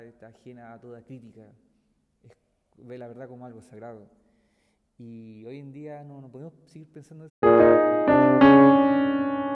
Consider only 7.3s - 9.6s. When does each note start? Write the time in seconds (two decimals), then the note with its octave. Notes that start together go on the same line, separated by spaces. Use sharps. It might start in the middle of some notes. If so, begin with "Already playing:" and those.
7.43 A#2 G#4
7.60 D#4
8.07 C3 D4
8.41 C#3 C#4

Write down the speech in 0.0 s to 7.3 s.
está ajena a toda crítica, ve la verdad como algo sagrado. Y hoy en día no, no podemos seguir pensando de